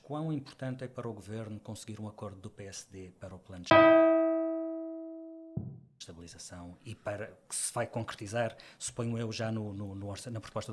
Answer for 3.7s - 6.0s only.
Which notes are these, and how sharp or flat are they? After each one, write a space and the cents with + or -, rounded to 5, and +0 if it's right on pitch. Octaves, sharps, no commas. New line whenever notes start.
E4 -20 D#5 +15 G5 +0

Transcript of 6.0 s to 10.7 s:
estabilização e para que se vai concretizar, suponho eu, já no, no, no na proposta